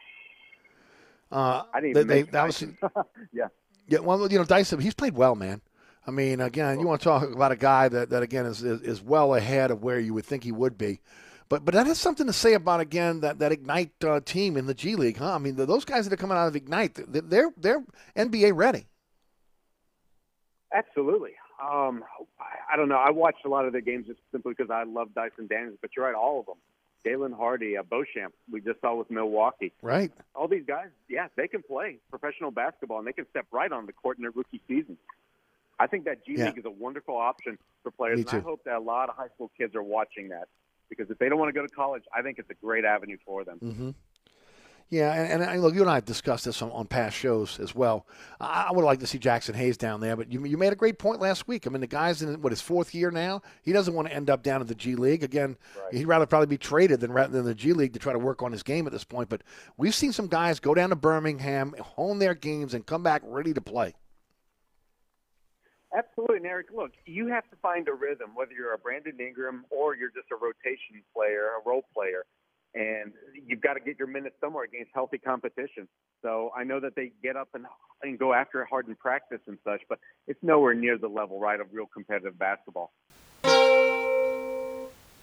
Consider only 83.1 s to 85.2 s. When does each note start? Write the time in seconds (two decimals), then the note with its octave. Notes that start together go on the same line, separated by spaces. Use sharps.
83.44 C4 A#4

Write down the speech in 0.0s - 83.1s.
Uh, I didn't they, even they, that was, yeah. yeah. Well, you know, Dyson, he's played well, man. I mean, again, you want to talk about a guy that, that again is, is is well ahead of where you would think he would be, but but that has something to say about again that that Ignite uh, team in the G League, huh? I mean, those guys that are coming out of Ignite, they're they're NBA ready. Absolutely. Um, I, I don't know. I watched a lot of their games just simply because I love Dyson Daniels, but you're right, all of them. Jaden Hardy, uh, Beauchamp, we just saw with Milwaukee. Right. All these guys, yeah, they can play professional basketball and they can step right on the court in their rookie season. I think that G Yeah. League is a wonderful option for players, and. I hope that a lot of high school kids are watching that because if they don't want to go to college, I think it's a great avenue for them. Mm-hmm. Yeah, and, and look, you and I have discussed this on, on past shows as well. I, I would like to see Jaxson Hayes down there, but you, you made a great point last week. I mean, the guy's in what his fourth year now. He doesn't want to end up down in the G League again. He'd rather probably be traded than rather than the G League to try to work on his game at this point. But we've seen some guys go down to Birmingham, hone their games, and come back ready to play. Absolutely, and Eric. Look, you have to find a rhythm, whether you're a Brandon Ingram or you're just a rotation player, a role player, and you've got to get your minutes somewhere against healthy competition. So I know that they get up and and go after it hard in practice and such, but it's nowhere near the level, right, of real competitive basketball.